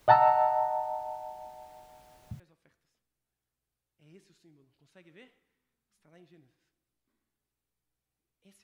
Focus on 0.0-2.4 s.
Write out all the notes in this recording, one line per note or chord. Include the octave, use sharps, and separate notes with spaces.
D#5 F#5 A5 A#5 E6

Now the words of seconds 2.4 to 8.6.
as ofertas. É esse o símbolo. Consegue ver? Está lá em Gênesis. Esse